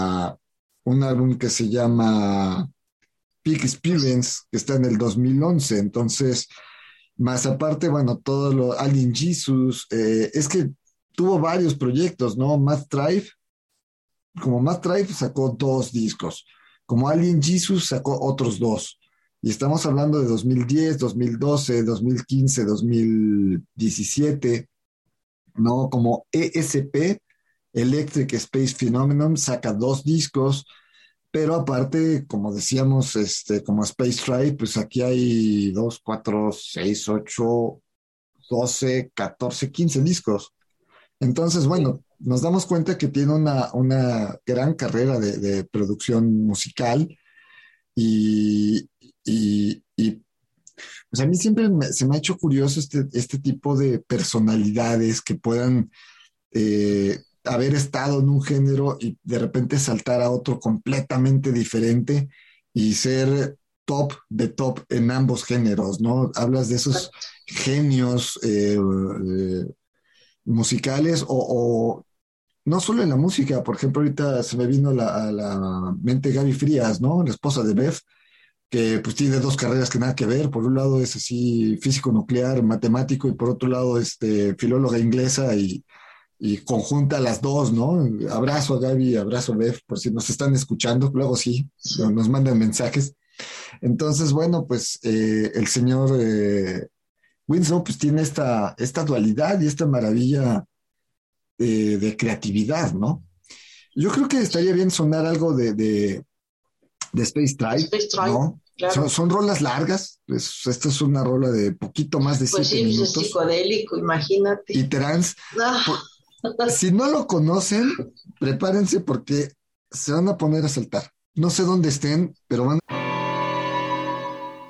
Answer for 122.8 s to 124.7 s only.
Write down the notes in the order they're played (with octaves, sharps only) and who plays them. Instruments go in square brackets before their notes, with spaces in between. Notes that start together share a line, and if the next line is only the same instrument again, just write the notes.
[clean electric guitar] C3 F3 B3 [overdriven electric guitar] D#4 D5 [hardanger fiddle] C#5 A5 [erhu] B5